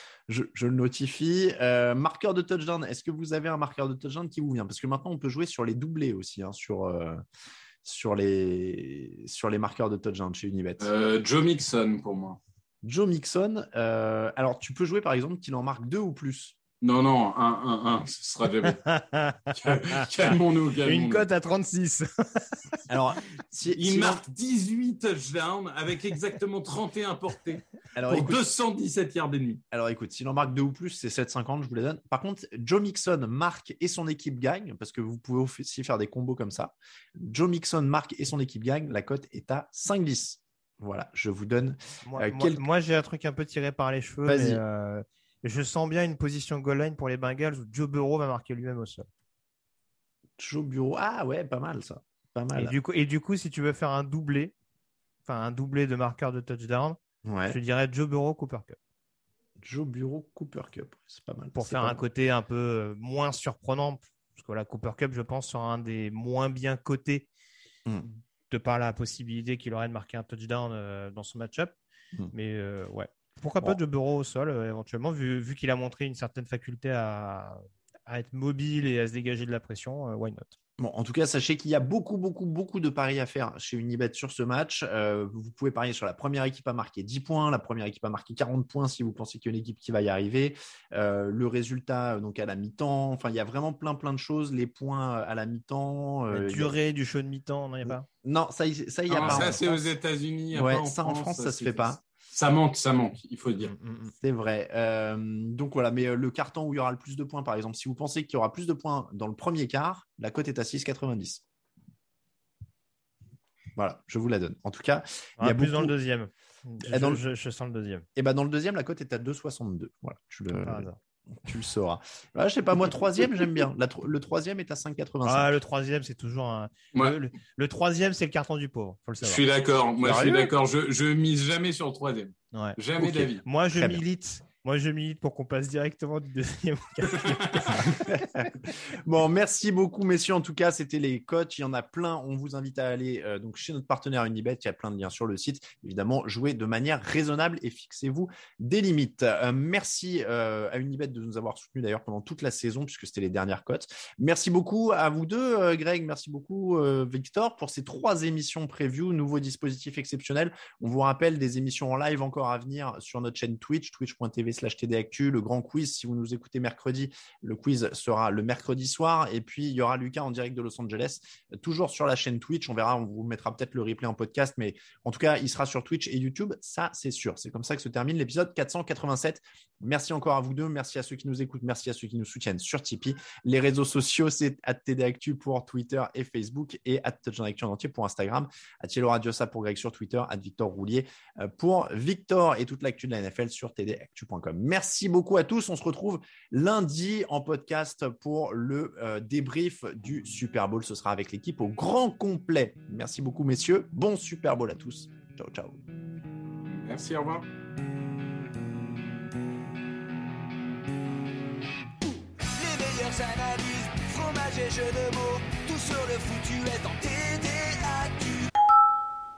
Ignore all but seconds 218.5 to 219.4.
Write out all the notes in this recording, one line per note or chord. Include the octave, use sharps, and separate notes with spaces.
G#5
E6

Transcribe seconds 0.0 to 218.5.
je, je le notifie. Euh, marqueur de touchdown. Est-ce que vous avez un marqueur de touchdown qui vous vient? Parce que maintenant on peut jouer sur les doublés aussi, hein, sur euh, sur les sur les marqueurs de touchdown chez Unibet. Euh, Joe Mixon pour moi. Joe Mixon. euh, alors tu peux jouer par exemple qu'il en marque deux ou plus. Non, non, 1-1-1, ce sera jamais. calmons-nous, calmons-nous. Une cote à 36. Alors si, Il si on- marque 18 touchdowns avec exactement 31 portées alors, pour écoute, 217 yards et demi. alors écoute, s'il en marque deux ou plus, c'est 7,50, je vous les donne. Par contre, Joe Mixon marque et son équipe gagne, parce que vous pouvez aussi faire des combos comme ça. Joe Mixon marque et son équipe gagne, la cote est à 5,10. Voilà, je vous donne. Moi, Euh, moi- j'ai un truc un peu tiré par les cheveux. Vas-y. Je sens bien une position goal line pour les Bengals où Joe Burrow va marquer lui-même au sol. Joe Bureau. Ah ouais, pas mal ça. Pas Et mal. du, coup, et du coup, si tu veux faire un doublé, enfin un doublé de marqueur de touchdown, Ouais. je dirais Joe Burrow, Cooper Cup. Joe Bureau, Cooper Cup. C'est pas mal. Pour faire un mal. côté un peu euh, moins surprenant. Parce que la Cooper Cup, je pense, sera un des moins bien cotés Hmm. de par la possibilité qu'il aurait de marquer un touchdown euh, dans son match-up. Hmm. Mais euh, ouais. Pourquoi Bon. pas Joe Burrow au sol, euh, éventuellement, vu, vu qu'il a montré une certaine faculté à, à être mobile et à se dégager de la pression, euh, why not? Bon, en tout cas, sachez qu'il y a beaucoup, beaucoup, beaucoup de paris à faire chez Unibet sur ce match. Euh, vous pouvez parier sur la première équipe à marquer 10 points, la première équipe à marquer 40 points si vous pensez qu'il y a une équipe qui va y arriver. Euh, le résultat, donc à la mi-temps. Enfin, il y a vraiment plein, plein de choses. Les points à la mi-temps. La durée du show de mi-temps, non, il n'y a pas? Non, ça, y- ça, y a Non, pas. ça, c'est aux. États-Unis. Ouais, en ça en France, ça se c'est- fait pas. Ça manque, ça manque, il faut le dire. Mm, mm, mm. C'est vrai. Euh, donc voilà, mais euh, le carton où il y aura le plus de points, par exemple, si vous pensez qu'il y aura plus de points dans le premier quart, la cote est à 6,90. Voilà, je vous la donne. En tout cas, il y a Ah, plus beaucoup... dans le deuxième. Je, dans le- je- je sens le deuxième. Et ben dans le deuxième, la cote est à 2,62. Voilà, tu le, hasard. Tu le sauras. Ah, je sais pas, moi troisième, j'aime bien. La tro- le troisième est à 5,85. Ah, le troisième, c'est toujours un. Le, le- le troisième, c'est le carton du pauvre. Faut le je savoir. suis d'accord. Moi, je suis d'accord. Je, je mise jamais sur le troisième. Ouais. Jamais d'avis. Moi, je Très bien. milite. Moi, je milite pour qu'on passe directement du deuxième bon, merci beaucoup, messieurs. En tout cas, c'était les coachs. Il y en a plein. On vous invite à aller euh, donc chez notre partenaire Unibet. Il y a plein de liens sur le site. Évidemment, jouez de manière raisonnable et fixez-vous des limites. Euh, merci euh, à Unibet de nous avoir soutenus d'ailleurs pendant toute la saison puisque c'était les dernières cotes. Merci beaucoup à vous deux, Greg. Merci beaucoup, Victor, pour ces trois émissions preview, nouveau dispositif exceptionnel. On vous rappelle des émissions en live encore à venir sur notre chaîne Twitch, twitch.tv slash tdactu, le grand quiz. Si vous nous écoutez mercredi, le quiz sera le mercredi soir. Et puis, il y aura Lucas en direct de Los Angeles, toujours sur la chaîne Twitch. On verra, on vous mettra peut-être le replay en podcast, mais en tout cas, il sera sur Twitch et YouTube. Ça, c'est sûr. C'est comme ça que se termine l'épisode 487. Merci encore à vous deux. Merci à ceux qui nous écoutent. Merci à ceux qui nous soutiennent sur Tipeee. Les réseaux sociaux, c'est tdactu pour Twitter et Facebook et Actu en entier pour Instagram. Cielo Radiosa pour Greg sur Twitter, Victor Roulier euh, pour Victor et toute l'actu de la NFL sur tdactu.com. Merci beaucoup à tous. On se retrouve lundi en podcast pour le euh, débrief du Super Bowl. Ce sera avec l'équipe au grand complet. Merci beaucoup, messieurs. Bon Super Bowl à tous. Ciao, ciao. Merci, au revoir. Les meilleures analyses, fromage et jeux de mots, tout foutu est en TDAQ.